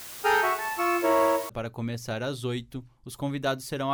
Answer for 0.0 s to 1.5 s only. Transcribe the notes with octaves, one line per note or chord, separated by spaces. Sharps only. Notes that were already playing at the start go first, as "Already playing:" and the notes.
G#4 A4 G5 A#5 D#6 F6
F#4 E5 C#6
A5
F4 C#6 E6
E4 A#4 C#5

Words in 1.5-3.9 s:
para começar às 8, os convidados serão